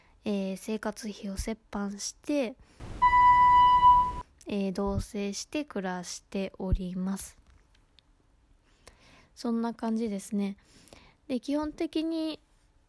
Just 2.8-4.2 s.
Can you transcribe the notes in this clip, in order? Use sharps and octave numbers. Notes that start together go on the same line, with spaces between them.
B5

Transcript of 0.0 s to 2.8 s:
えー、生活費を折半して、